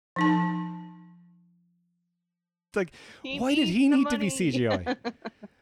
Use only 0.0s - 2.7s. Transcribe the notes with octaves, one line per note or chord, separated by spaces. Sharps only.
F3 D#4 A5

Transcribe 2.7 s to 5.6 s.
Like, He why did he need to be. CGI?